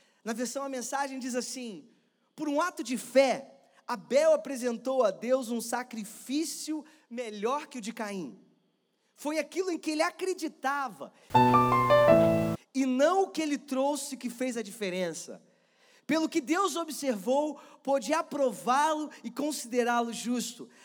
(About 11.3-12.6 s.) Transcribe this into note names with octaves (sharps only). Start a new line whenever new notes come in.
B2 A5
D6
C6
D5
A2 E3 E5